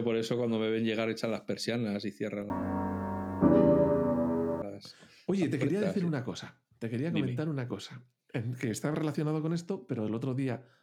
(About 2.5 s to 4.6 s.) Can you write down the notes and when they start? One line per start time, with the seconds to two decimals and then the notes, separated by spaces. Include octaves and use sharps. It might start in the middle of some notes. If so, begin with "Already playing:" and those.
Already playing: G1 F#2
3.41 E2 C#3 E3 G3 D4